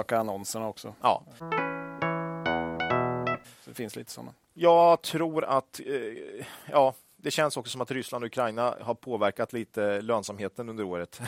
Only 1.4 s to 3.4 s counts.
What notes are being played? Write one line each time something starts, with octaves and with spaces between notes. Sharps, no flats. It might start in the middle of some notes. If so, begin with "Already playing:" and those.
Already playing: E3
A4
C#4 B4
E3 C#5
E2 F#5
F#5
B2 E5
E5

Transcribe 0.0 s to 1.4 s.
öka annonserna också. Ja,